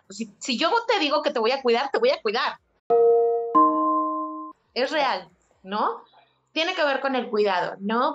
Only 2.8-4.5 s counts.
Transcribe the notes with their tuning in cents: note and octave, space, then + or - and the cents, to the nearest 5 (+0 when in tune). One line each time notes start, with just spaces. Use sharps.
A#4 +0 F5 +0
D#4 +0 D#5 +0 C6 -5